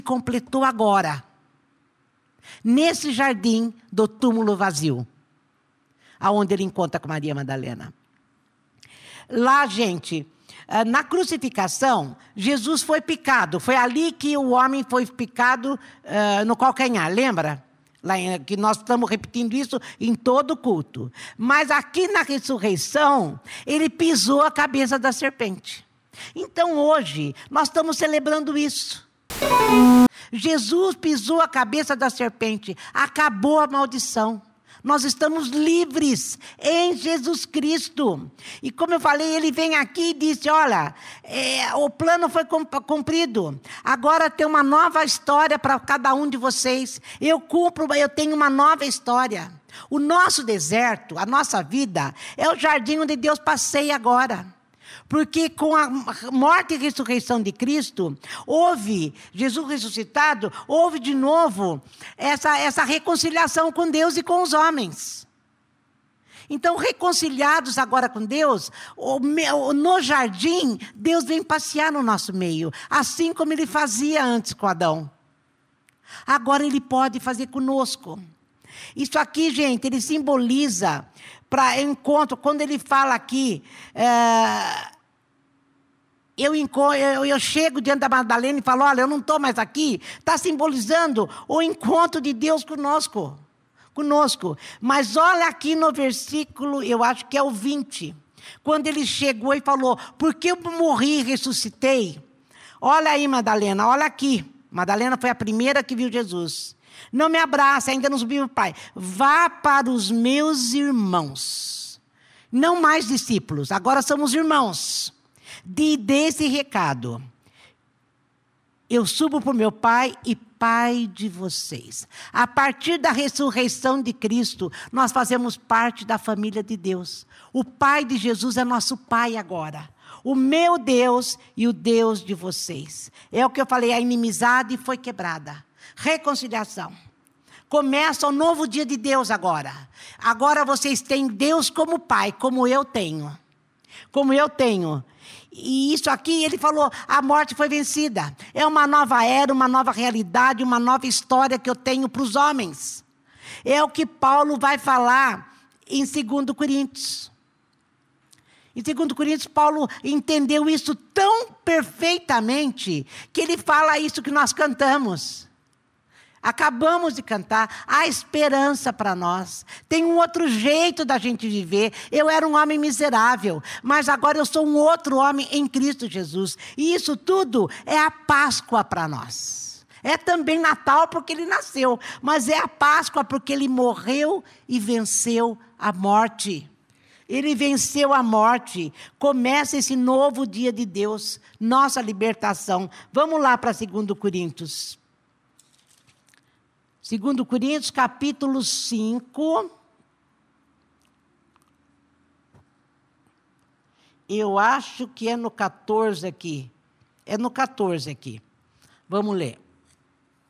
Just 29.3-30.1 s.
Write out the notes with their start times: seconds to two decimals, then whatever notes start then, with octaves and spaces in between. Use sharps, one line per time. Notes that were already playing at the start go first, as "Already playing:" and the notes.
29.42 C#5
29.50 B4
29.60 A4
29.68 B3 G#4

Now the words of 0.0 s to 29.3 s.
completou agora. Nesse jardim do túmulo vazio, aonde ele encontra com Maria Madalena. Lá, gente, na crucificação, Jesus foi picado. Foi ali que o homem foi picado uh, no calcanhar, lembra? Lá em, que nós estamos repetindo isso em todo culto. Mas aqui na ressurreição, ele pisou a cabeça da serpente. Então hoje, nós estamos celebrando isso.